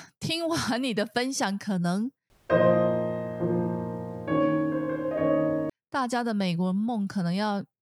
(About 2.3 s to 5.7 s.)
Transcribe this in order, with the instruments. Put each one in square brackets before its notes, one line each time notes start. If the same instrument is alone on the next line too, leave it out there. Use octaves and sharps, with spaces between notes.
[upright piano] A#2 F3 A#3 C5 D#5
A#2 F3 A#3
D#3 A#3 C#4 C#5
C5
C5
D#5
D#3 A#3 C#4 C#5